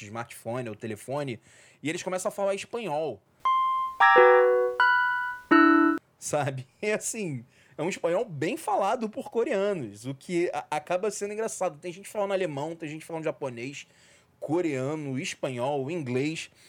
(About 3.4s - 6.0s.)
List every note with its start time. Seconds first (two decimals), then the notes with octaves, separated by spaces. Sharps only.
3.45 C6
4.00 G5 A#5 D6 E6 G#6 A#6
4.16 F#4 B4
4.80 B5 F6 F#6
5.51 D4 E4 E6 F#6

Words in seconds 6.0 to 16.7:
sabe? E assim, é um espanhol bem falado por coreanos. O que a, acaba sendo engraçado. Tem gente falando alemão, tem gente falando japonês, coreano, espanhol, inglês.